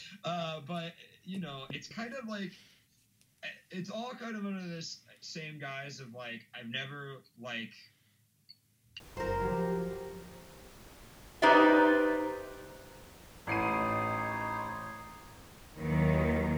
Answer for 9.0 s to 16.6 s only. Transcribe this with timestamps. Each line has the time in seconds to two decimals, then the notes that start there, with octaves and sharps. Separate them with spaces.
9.17 F#1 A#4 C5 A#5
9.41 F3 F#3 G4
11.42 D#4 G4 B4 C5 D5 E5
13.47 A1 D#4 C5 C#5 C7 D#7
15.75 D#2 D#3 E3 F#3